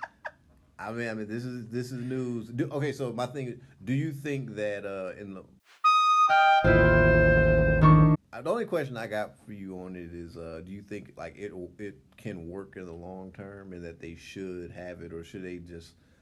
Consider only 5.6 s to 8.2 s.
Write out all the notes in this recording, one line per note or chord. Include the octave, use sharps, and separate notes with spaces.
D#6
D#5 G5 F6 G6
A1 D#2 E4 F4 C5
D#3 D4 C#6